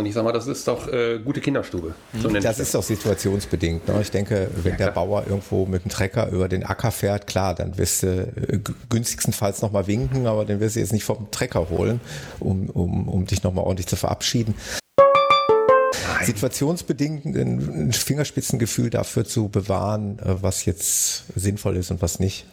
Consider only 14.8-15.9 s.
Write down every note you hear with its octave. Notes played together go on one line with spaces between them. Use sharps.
C#5
D6
D6
A4
C5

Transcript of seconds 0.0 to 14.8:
Und ich sag mal, das ist doch äh, gute Kinderstube. So das ist doch situationsbedingt. Ne? Ich denke, wenn ja, der Bauer irgendwo mit dem Trecker über den Acker fährt, klar, dann wirst du äh, günstigstenfalls nochmal winken, aber den wirst du jetzt nicht vom Trecker holen, um, um, um dich nochmal ordentlich zu verabschieden.